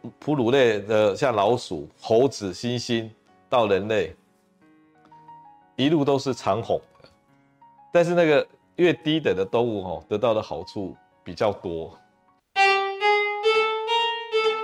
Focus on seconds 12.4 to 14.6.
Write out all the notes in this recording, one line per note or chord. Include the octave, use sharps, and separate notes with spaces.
G4
G#4
A4
A#4
A4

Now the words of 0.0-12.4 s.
哺乳类的像老鼠、猴子、猩猩，到人类，一路都是长红的。但是那个越低等的动物哦，得到的好处比较多。